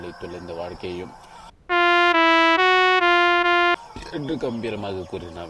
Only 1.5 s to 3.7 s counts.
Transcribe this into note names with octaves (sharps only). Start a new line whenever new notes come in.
F4
E4
F#4
F4
F4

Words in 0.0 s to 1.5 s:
அளித்துள்ள இந்த வாழ்க்கையையும்